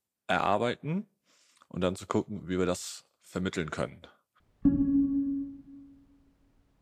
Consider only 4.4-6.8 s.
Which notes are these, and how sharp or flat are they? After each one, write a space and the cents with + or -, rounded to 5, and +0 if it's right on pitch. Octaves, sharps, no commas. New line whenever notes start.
C#4 +5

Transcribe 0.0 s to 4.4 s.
erarbeiten und dann zu gucken, wie wir das vermitteln können.